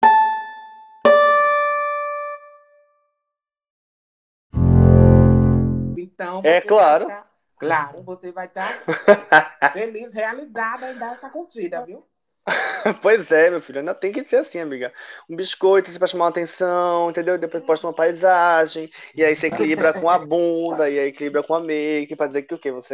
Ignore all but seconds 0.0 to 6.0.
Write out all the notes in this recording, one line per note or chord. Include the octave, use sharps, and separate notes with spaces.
A5
D5
F1 F2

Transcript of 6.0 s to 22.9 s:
Então, É, claro. tá- claro, você vai estar feliz, realizada em dar essa curtida, viu? Pois é, meu filho, ainda tem que ser assim, amiga. Um biscoito assim, pra chamar uma atenção, entendeu? Depois posta uma paisagem, e aí você equilibra com a bunda, e aí equilibra com a make, pra dizer que o quê? Você